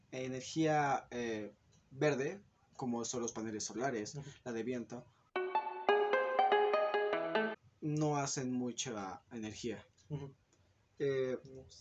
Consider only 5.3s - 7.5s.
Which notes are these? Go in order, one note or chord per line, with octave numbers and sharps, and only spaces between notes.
F#4
A5
G#4
C5
G5
G#4
D#5
G#4
E3
A3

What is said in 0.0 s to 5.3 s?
Energía eh, verde, como son los paneles solares, la de viento,